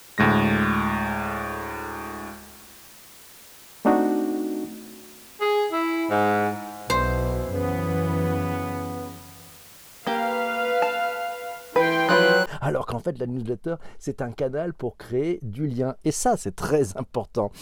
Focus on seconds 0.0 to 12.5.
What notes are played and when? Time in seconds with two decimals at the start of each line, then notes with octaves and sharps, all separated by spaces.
0.18 D2 A2 G#3 A#6
3.85 A3 C4 D4 D#4 F#4
5.40 G#4
5.71 E4
6.09 G#2
6.90 B1 B2 E3 C5
7.52 F#2 C#3 E3 B3
10.07 A#3 G4 B4 F5
10.82 A5
11.76 E3 B4 G5 C6
12.09 F3 F#3 F4 B4 F#6